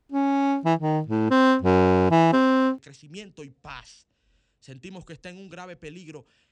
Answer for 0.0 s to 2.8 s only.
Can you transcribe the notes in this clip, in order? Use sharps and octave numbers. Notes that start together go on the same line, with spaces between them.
C#4
E3
D#3
A2
C4
F#2
E3
C4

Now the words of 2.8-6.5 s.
crecimiento y paz. Sentimos que está en un grave peligro